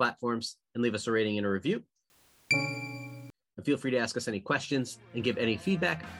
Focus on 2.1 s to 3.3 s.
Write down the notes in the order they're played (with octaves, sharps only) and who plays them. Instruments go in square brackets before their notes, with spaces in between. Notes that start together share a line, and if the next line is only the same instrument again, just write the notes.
[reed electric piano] B2 D3 C#4 [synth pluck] D7